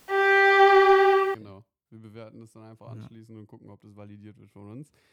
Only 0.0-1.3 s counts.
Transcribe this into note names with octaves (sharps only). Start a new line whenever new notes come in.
G4